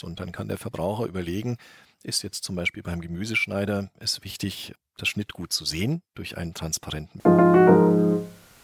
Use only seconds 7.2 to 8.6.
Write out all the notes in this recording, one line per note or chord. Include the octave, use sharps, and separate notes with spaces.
G#2 F3 G#3 F4
F4
F#4
G#2 F3 G#3 A#4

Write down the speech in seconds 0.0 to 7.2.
Und dann kann der Verbraucher überlegen, ist jetzt zum Beispiel beim Gemüseschneider es wichtig, das Schnittgut zu sehen durch einen transparenten